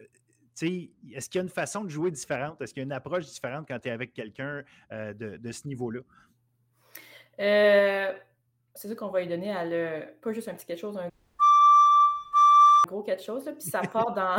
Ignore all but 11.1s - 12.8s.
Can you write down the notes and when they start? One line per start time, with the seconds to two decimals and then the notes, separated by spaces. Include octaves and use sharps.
11.40 D6
12.34 D6